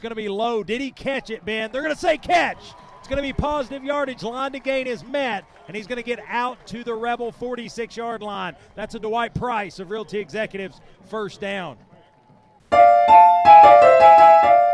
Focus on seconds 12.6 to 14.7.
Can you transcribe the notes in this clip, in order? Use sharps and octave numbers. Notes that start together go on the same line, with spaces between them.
D5 F5
F5 A5
E5 G#5
D5 F5
C5 E5
E5 G#5
E5 G#5
D5 F5